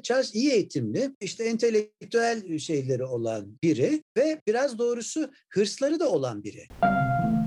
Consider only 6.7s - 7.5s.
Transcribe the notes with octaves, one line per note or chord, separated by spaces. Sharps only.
G3 C4 F5
C3
E3 A3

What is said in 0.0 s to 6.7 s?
Charles iyi eğitimli. işte entelektüel şeyleri olan biri ve biraz doğrusu hırsları da olan biri.